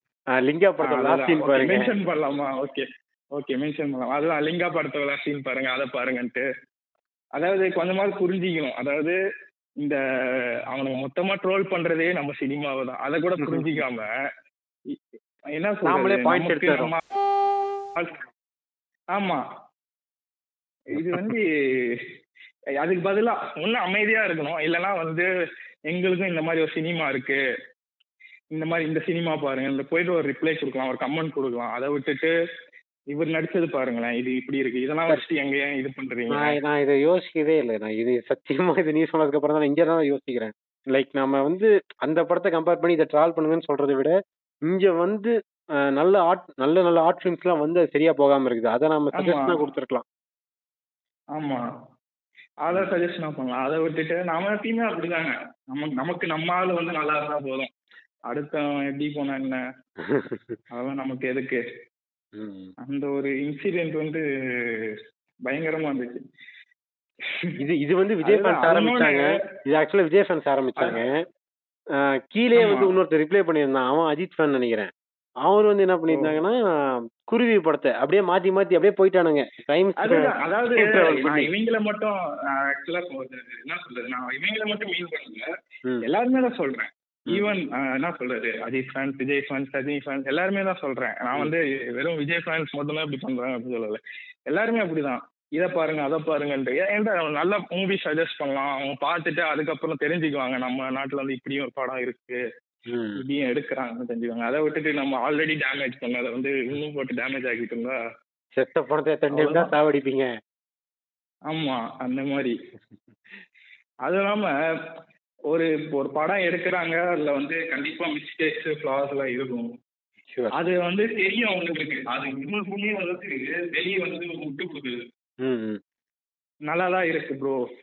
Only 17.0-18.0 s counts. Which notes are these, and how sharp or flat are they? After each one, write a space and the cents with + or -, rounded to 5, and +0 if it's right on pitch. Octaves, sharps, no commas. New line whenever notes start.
G4 +30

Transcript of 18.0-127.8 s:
ஆமா. இது வந்து அதுக்கு பதிலா ஒண்ணு அமைதியா இருக்கணும். இல்லைன்னா வந்து எங்களுக்கும் இந்த மாதிரி ஒரு சினிமா இருக்கு. இந்த மாதிரி இந்த சினிமா பாருங்க. இந்த போயிட்டு ஒரு ரிப்ளை கொடுக்கலாம். ஒரு கமெண்ட் கொடுக்கலாம். அதை விட்டுட்டு இவர் நடிச்சது பாருங்களேன். இது இப்படி இருக்கு. இதெல்லாம் வச்சுட்டு எங்க ஏன் இது பண்றீங்க? நான் இதை யோசிக்கவே இல்லை. நான் இது சத்தியமா இது நீ சொன்னதுக்கு அப்புறம் தான் இங்க தான் யோசிக்கிறேன். லைக் நம்ம வந்து அந்த படத்தை கம்பேர் பண்ணி இதை ட்ரால் பண்ணுங்கன்னு சொல்றதை விட இங்க வந்து நல்ல ஆர்ட் நல்ல நல்ல ஆர்ட் ஃபிலிம்ஸ்லாம் வந்து சரியா போகாம இருக்குது. அதை நம்ம. சஜஷனா கொடுத்துருக்கலாம். ஆமா. அதை சஜஷனா பண்ணலாம். அதை விட்டுட்டு நாம எப்பயுமே அப்படிதாங்க நமக்கு நமக்கு நம்ம ஆளு வந்து நல்லா இருந்தா போதும். அடுத்தவன் எப்படி போனா என்ன? அதெல்லாம் நமக்கு எதுக்கு. அந்த ஒரு இன்சிடென்ட் வந்து பயங்கரமா இருந்துச்சு. இது இது வந்து விஜய் ஃபேன்ஸ் ஆரம்பிச்சாங்க. இது ஆக்சுவலா விஜய் ஃபேன்ஸ் ஆரம்பிச்சாங்க. கீழே வந்து. இன்னொருத்தர் ரிப்ளை பண்ணியிருந்தான். அவன் அஜித் ஃபேன் நினைக்கிறேன். அவர் வந்து என்ன பண்ணியிருந்தாங்கன்னா குருவி படத்தை அப்படியே மாத்தி மாத்தி அப்படியே போயிட்டானுங்க. அதுதான் அதாவது நான் பண்ணி. இவங்கள மட்டும் ஆக்சுவலா என்ன சொல்றது? நான் இவங்கள மட்டும் மீன் பண்ணல. ம். எல்லாருமே தான் சொல்றேன். ம். ஈவன் என்ன சொல்றது? Ajith fans Vijay fans Rajini fans எல்லாருமே தான் சொல்றேன். நான் வந்து வெறும் விஜய் ஃபேன்ஸ் மட்டும் தான் இப்படி பண்றேன் அப்படின்னு சொல்லல. எல்லாருமே அப்படிதான். இதை பாருங்க அதை பாருங்கன்ட்டு. ஏன் ஏன்டா நல்ல மூவி சஜஸ்ட் பண்ணலாம்? அவங்க பார்த்துட்டு அதுக்கப்புறம் தெரிஞ்சுக்குவாங்க. நம்ம நாட்டுல வந்து இப்படியும் ஒரு படம் இருக்கு. ம். இப்படியும் எடுக்கிறாங்கன்னு தெரிஞ்சுக்குவாங்க அதை விட்டுட்டு நம்ம ஆல்ரெடி டேமேஜ் பண்ண அதை வந்து இன்னும் போட்டு டேமேஜ் ஆகிட்டு இருந்தா செத்த படத்தை தான் சாவடிப்பீங்க. ஆமா அந்த மாதிரி. அது இல்லாம ஒரு ஒரு படம் எடுக்கிறாங்க. அதுல வந்து கண்டிப்பா மிஸ்டேக்ஸ் ஃபிளாஸ் எல்லாம் இருக்கும். அது வந்து தெரியும் அவங்களுக்கு அது இவங்களுக்குமே வந்து வெளியே வந்து விட்டு கொடுக்குது நல்லா தான் இருக்கு ப்ரோ